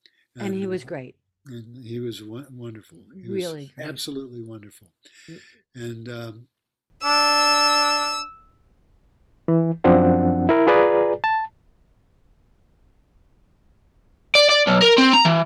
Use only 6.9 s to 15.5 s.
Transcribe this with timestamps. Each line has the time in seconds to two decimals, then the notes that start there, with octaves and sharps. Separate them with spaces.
7.05 D4 E6
9.48 E3
9.84 F#2 F3 C4 D4 F#5
10.49 E4 A#4
10.67 F4 G#4 B4 D5 G#5 A#5
11.24 A5
14.35 D5
14.49 D5
14.67 B1
14.82 A#4
14.98 C4
15.13 A#5
15.25 E3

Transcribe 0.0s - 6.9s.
And he uh, was great. and he was wonderful. He Really was absolutely wonderful. Mm. And um,